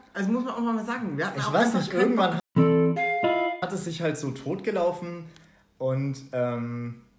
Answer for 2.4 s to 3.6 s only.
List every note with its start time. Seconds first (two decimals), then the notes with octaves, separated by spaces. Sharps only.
2.56 E3 C4 A4 D5
2.96 G#4 F5
3.24 E4 F4 D#5